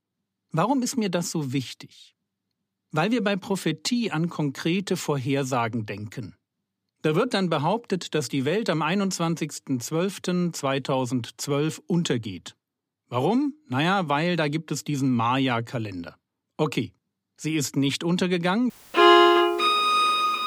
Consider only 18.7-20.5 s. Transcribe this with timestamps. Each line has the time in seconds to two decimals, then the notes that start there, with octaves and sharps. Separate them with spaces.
18.94 F4 G#4
19.59 D#6